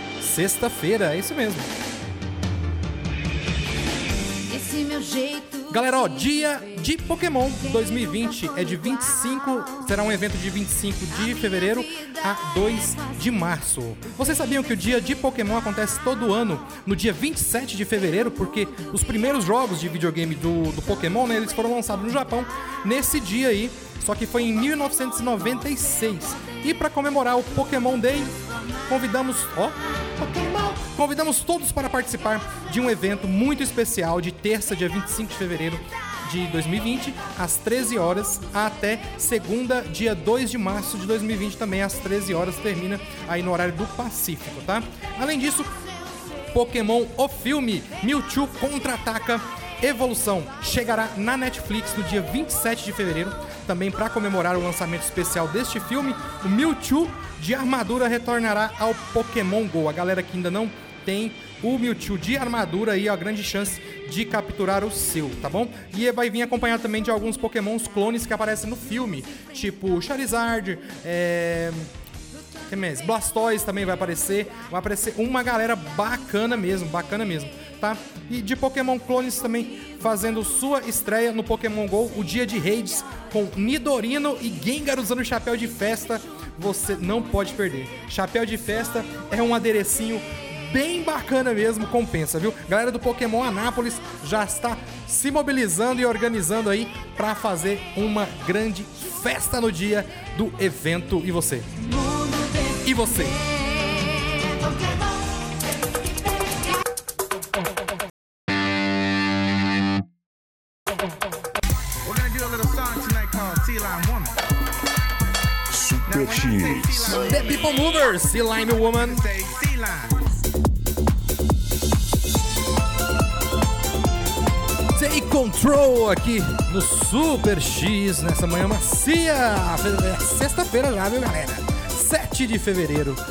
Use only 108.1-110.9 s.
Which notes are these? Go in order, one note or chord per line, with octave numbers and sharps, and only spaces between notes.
G2 D4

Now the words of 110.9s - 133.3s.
Super X. The People Movers, Sea Lime Woman. Take Control aqui no Super X nessa manhã macia. É sexta-feira já, viu, galera? 7 de fevereiro.